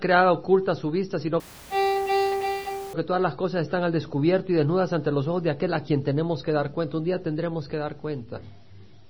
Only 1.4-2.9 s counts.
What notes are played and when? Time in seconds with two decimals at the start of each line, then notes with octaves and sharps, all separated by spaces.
1.72 G4
2.08 G4
2.42 G4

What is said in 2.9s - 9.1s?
que todas las cosas están al descubierto y desnudas ante los ojos de aquel a quien tenemos que dar cuenta. Un día tendremos que dar cuenta.